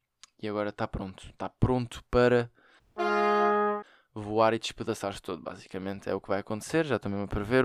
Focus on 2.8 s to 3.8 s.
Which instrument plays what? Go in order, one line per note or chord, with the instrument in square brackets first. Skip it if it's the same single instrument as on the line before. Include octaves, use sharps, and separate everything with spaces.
[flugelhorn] G#3 [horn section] F4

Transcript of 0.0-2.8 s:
e agora está pronto. Está pronto para